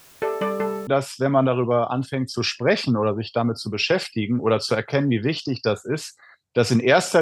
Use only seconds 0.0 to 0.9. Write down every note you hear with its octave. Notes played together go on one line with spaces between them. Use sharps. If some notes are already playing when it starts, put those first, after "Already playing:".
G4 A4 D5
G3 A4 D5
G3 A4